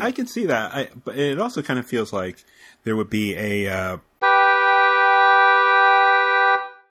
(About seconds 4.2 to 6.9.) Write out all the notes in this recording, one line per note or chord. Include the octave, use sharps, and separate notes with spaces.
G4 B4 G5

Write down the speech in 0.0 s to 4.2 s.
I can see that. I, but it also kind of feels like there would be a uh,